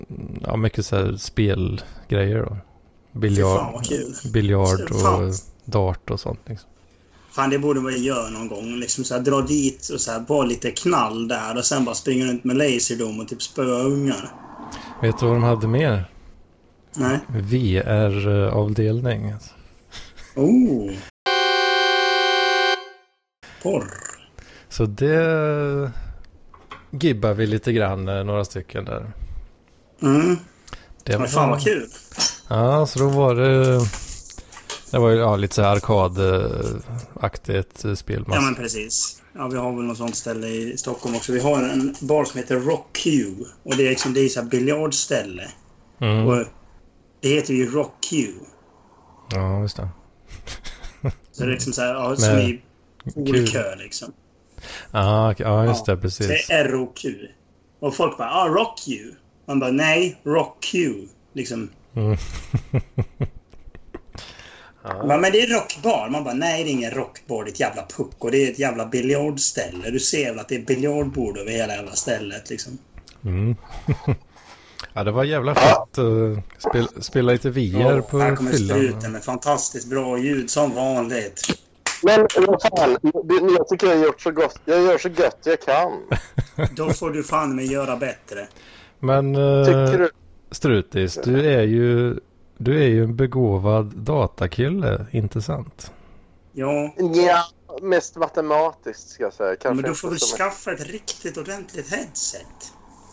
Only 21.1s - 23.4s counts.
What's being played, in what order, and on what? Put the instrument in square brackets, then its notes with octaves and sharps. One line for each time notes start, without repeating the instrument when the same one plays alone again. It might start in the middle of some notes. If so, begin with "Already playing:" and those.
[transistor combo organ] F#4 G4 C5 G5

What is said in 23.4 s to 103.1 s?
porr. Så det gibbar vi lite grann, eh, några stycken där. Mm. Det Men fan vad kul. Ja, så då var det... Det var ju ja, lite så här arkadaktigt spel. Ja, men precis. Ja, vi har väl något sånt ställe i Stockholm också. Vi har en bar som heter Rock Q. Och det är liksom det är så här biljardställe. mm. Och det heter ju Rock Q. Ja, just det. Så det är liksom så här, ja, som i poolkö liksom. Ja, okej. ja just Ja, det. Precis. Det är R-O-Q. Och folk bara ah, Rock Q. Man bara nej, Rock Q. Liksom. Mm. Man bara, men det är rockbar. Man bara nej, det är ingen rockbar. Det är ett jävla pucko. Det är ett jävla biljardställe. Du ser väl att det är biljardbord över hela jävla stället liksom. Mm. ja, det var jävla fett att spela, spela lite VR på här kommer fyllan. struten med fantastiskt bra ljud som vanligt. Men vad fan, jag tycker jag har gjort så gott. Jag gör så gött jag kan. Då får du fan mig göra bättre. Men Tycker uh, du? Strutis, du är ju du är ju en begåvad datakille, inte sant? Ja, Ja, mest matematiskt ska jag säga. Kanske men då får du skaffa ett riktigt ordentligt headset.